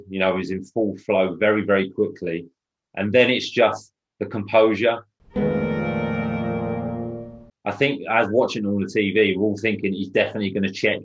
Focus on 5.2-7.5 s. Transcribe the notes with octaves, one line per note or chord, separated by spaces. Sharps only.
F2 A#2 D#3 G#3 A3 B3 A#4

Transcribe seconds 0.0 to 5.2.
You know, he was in full flow very, very quickly. And then it's just the composure.